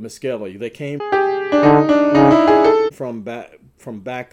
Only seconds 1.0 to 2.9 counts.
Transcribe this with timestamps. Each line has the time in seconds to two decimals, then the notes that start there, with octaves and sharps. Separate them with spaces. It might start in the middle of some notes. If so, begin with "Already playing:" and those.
Already playing: G#4
1.12 G4
1.52 D4
1.63 D3 D#4
1.89 D4
2.14 C#3 D#4
2.31 E4
2.47 G#4
2.64 A4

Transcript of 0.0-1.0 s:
Misskelley, they came